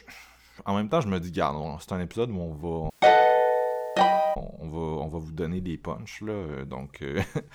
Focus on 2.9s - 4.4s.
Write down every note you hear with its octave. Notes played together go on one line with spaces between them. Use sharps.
A4 B4 D#5 F#5
D#5 G5 B5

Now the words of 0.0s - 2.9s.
En même temps, je me dis, garde, c'est un épisode où on va,